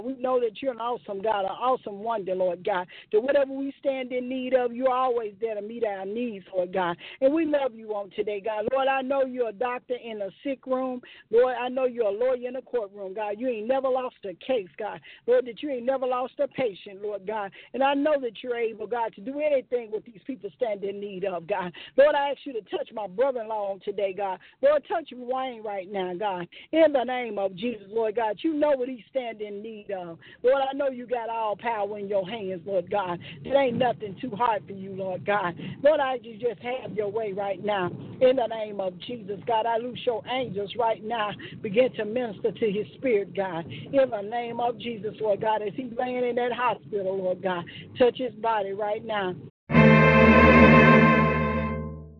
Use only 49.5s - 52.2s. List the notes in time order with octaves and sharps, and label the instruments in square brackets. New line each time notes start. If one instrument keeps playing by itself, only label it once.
[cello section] D#2 A3 C5